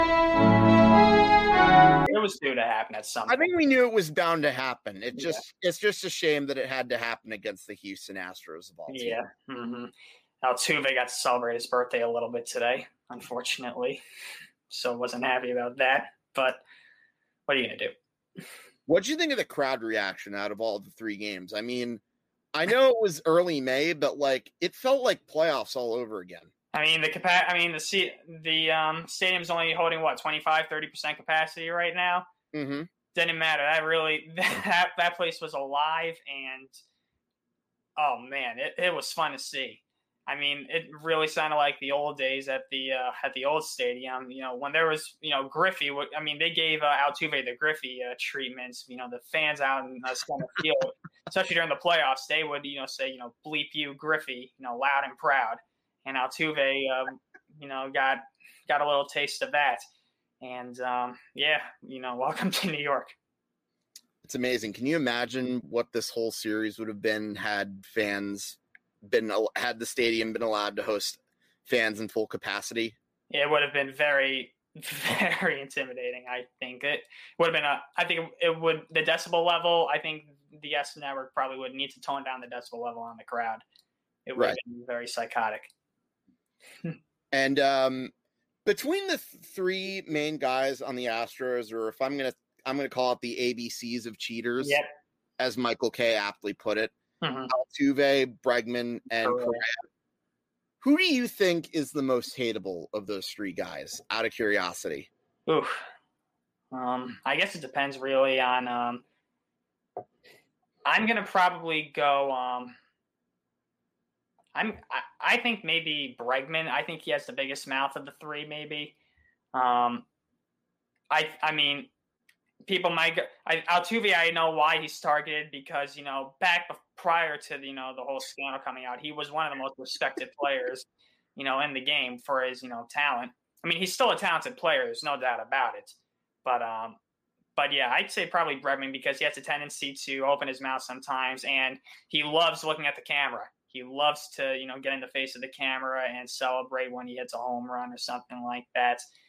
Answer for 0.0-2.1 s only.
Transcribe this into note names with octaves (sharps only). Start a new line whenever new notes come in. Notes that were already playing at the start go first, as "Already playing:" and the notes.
Already playing: E4 E5
A2 F#3 A3 C#4 E4
E4 E5
G#4 G#5
D#3 F#3 C#4 E4 F#4 F#5